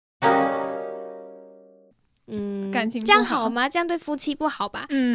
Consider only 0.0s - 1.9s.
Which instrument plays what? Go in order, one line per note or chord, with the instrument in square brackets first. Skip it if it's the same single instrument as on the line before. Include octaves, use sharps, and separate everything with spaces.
[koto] G3 A#3 C#4 D#4 F#4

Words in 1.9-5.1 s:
嗯，感情这样好吗？这样对夫妻不好吧？嗯。